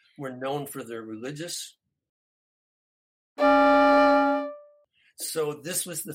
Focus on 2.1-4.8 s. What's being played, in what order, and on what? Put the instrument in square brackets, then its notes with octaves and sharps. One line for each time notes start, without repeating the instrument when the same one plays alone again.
[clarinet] C#4 [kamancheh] D5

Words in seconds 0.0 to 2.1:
were known for their religious.